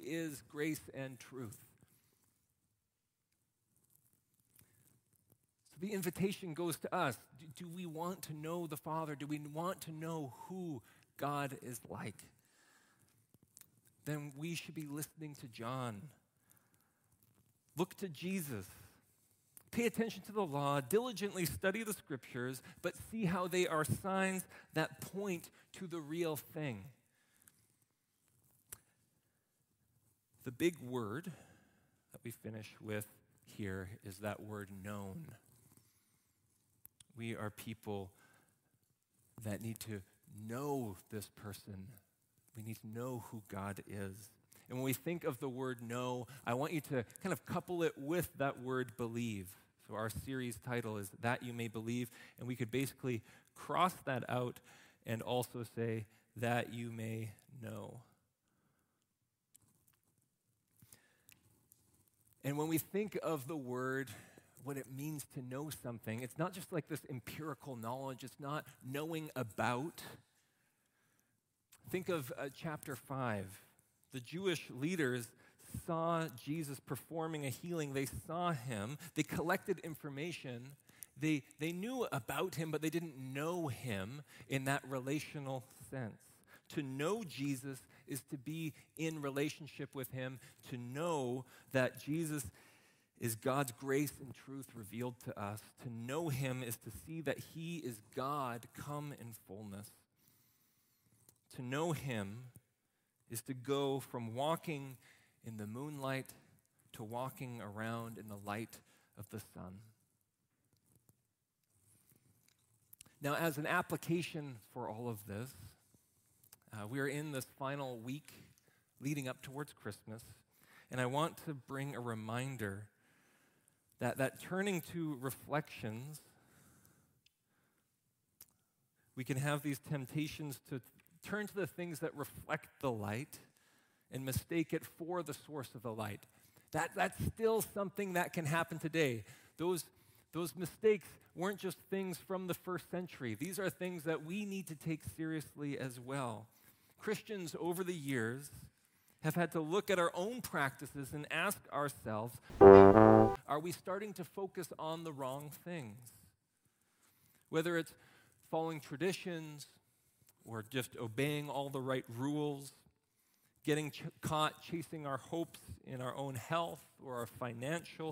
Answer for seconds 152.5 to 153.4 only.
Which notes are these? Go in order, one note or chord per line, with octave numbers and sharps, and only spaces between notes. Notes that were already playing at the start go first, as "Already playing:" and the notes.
G2 G4 B4
A2